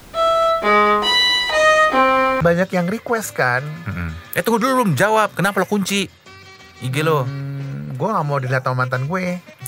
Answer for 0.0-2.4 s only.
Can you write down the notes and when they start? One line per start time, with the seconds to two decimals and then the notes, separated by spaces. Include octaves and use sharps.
0.15 E5
0.62 G#3
1.03 B5
1.52 D#5
1.93 C4